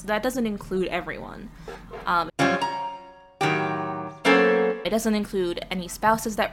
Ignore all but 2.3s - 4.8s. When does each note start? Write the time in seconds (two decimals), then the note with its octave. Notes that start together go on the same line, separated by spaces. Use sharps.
2.39 F#2 F3 G3 C#4 F4
2.61 A#5
3.41 A2 D#3 F#3 G4
4.25 F#3 A#3 B3 C#4 A4 C5